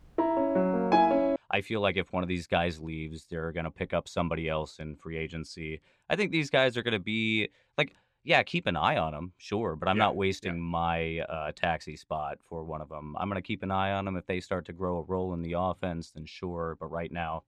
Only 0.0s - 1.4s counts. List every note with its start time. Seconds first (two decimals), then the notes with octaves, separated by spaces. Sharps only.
0.18 E4 A#5
0.37 C#4
0.55 F#3
0.73 A#3
0.92 E4 G#5
1.11 C#4